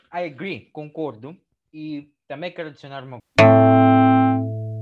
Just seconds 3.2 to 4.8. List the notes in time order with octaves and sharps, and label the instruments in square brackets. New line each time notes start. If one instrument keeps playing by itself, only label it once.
[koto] A2 [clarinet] C4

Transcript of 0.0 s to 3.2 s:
I agree, concordo. E também quero adicionar uma